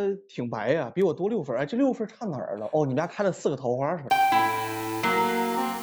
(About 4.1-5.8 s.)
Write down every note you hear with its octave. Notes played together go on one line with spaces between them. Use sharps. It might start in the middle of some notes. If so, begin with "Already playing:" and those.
G5
A2 E4
F#3 A#3
C4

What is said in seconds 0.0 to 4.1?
挺白呀，比我多六分，哎，这六分差哪儿了？哦，你们家开了四个桃花是吧？